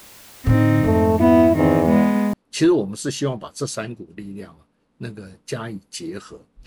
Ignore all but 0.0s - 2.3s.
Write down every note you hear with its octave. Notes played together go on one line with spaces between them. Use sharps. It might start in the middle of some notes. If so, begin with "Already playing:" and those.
A2 D3 C4 D#4
F2 G#2 A3
B3 E4
E2 D#3 C4
G#3 B3